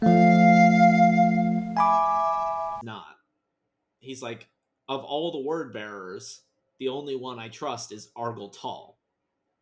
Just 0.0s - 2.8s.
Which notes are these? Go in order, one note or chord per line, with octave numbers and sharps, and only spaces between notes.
F3 A3 F5
E5 G#5 B5 D6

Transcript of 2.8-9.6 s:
not. He's like, of all the word bearers, the only one I trust is Argel Tal.